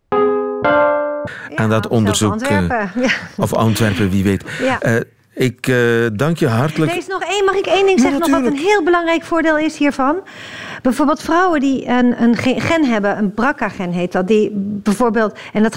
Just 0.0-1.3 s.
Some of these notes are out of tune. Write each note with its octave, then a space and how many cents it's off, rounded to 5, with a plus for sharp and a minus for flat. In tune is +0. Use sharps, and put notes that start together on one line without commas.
C4 -35 G#4 +0
D4 +0 C5 +0 F5 -10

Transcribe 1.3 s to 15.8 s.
ja, aan dat onderzoek. Antwerpen. Ja. Of Antwerpen, wie weet. Ja. ik dank je hartelijk. Er is nog één, mag ik één ding zeggen? Nog wat een heel belangrijk voordeel is hiervan. Bijvoorbeeld vrouwen die een, een gen hebben, een BRCA-gen heet dat, die bijvoorbeeld, en dat